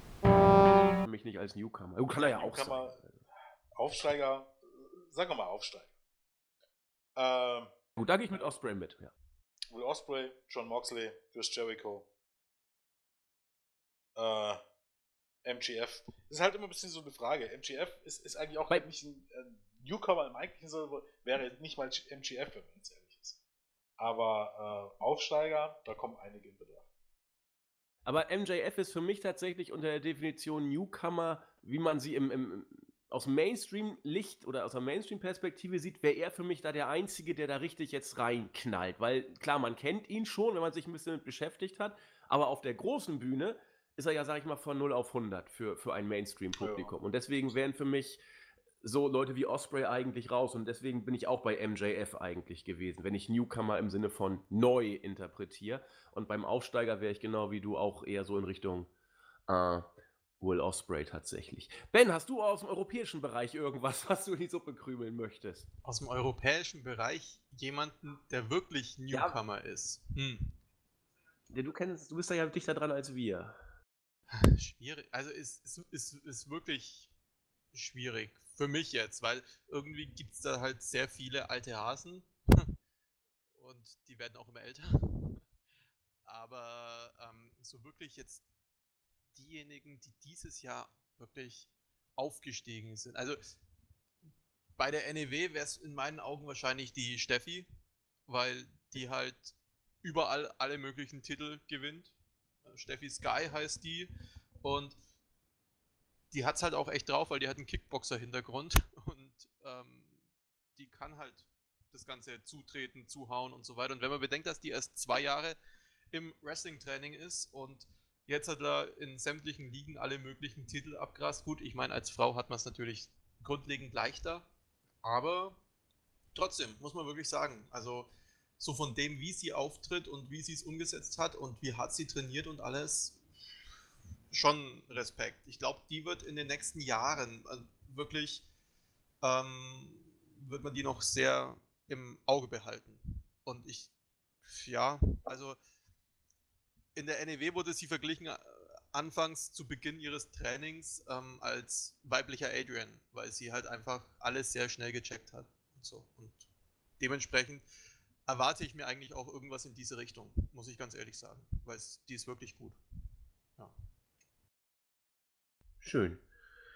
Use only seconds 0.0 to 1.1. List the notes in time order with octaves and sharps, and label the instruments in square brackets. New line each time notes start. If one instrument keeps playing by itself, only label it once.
[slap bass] A#1 F#2 [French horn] G3
[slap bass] F#3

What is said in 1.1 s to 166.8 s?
mich nicht als Newcomer. Gut, kann er ja auch Newcomer- sein. Aufsteiger, sagen wir mal Aufsteiger. Ähm, Gut, da gehe ich mit Osprey mit. Ja. Will Osprey, John Moxley, Chris Jericho, äh, MGF. Das ist halt immer ein bisschen so eine Frage. MGF ist, ist eigentlich auch Bei- nicht ein Newcomer im eigentlichen Sinne, wäre nicht mal MGF, wenn man jetzt ehrlich ist. Aber äh, Aufsteiger, da kommen einige in Betracht. Aber MJF ist für mich tatsächlich unter der Definition Newcomer, wie man sie im, im, aus Mainstream-Licht oder aus der Mainstream-Perspektive sieht, wäre er für mich da der Einzige, der da richtig jetzt reinknallt. Weil klar, man kennt ihn schon, wenn man sich ein bisschen mit beschäftigt hat, aber auf der großen Bühne ist er ja, sag ich mal, von 0 auf 100 für, für ein Mainstream-Publikum. Und deswegen wären für mich so Leute wie Osprey eigentlich raus. Und deswegen bin ich auch bei MJF eigentlich gewesen, wenn ich Newcomer im Sinne von neu interpretiere. Und beim Aufsteiger wäre ich genau wie du auch eher so in Richtung äh, Will Osprey tatsächlich. Ben, hast du aus dem europäischen Bereich irgendwas, was du in die Suppe krümeln möchtest? Aus dem europäischen Bereich jemanden, der wirklich Ja. Newcomer ist. Hm. Ja, du kennst, du bist da ja dichter dran als wir. Schwierig. Also ist, ist, ist, ist wirklich schwierig. Für mich jetzt, weil irgendwie gibt es da halt sehr viele alte Hasen. Und die werden auch immer älter. Aber ähm, so wirklich jetzt diejenigen, die dieses Jahr wirklich aufgestiegen sind. Also bei der NEW wäre es in meinen Augen wahrscheinlich die Steffi, weil die halt überall alle möglichen Titel gewinnt. Äh, Steffi Sky heißt die. Und die hat es halt auch echt drauf, weil die hat einen Kickboxer-Hintergrund und ähm, die kann halt das Ganze zutreten, zuhauen und so weiter. Und wenn man bedenkt, dass die erst zwei Jahre im Wrestling-Training ist und jetzt hat er in sämtlichen Ligen alle möglichen Titel abgrast. Gut, ich meine, als Frau hat man es natürlich grundlegend leichter, aber trotzdem muss man wirklich sagen, also so von dem, wie sie auftritt und wie sie es umgesetzt hat und wie hart sie trainiert und alles, schon Respekt. Ich glaube, die wird in den nächsten Jahren äh, wirklich, ähm, wird man die noch sehr im Auge behalten. Und ich, ja, also in der NEW wurde sie verglichen äh, anfangs zu Beginn ihres Trainings ähm, als weiblicher Adrian, weil sie halt einfach alles sehr schnell gecheckt hat und so. Und dementsprechend erwarte ich mir eigentlich auch irgendwas in diese Richtung, muss ich ganz ehrlich sagen, weil die ist wirklich gut. Schön.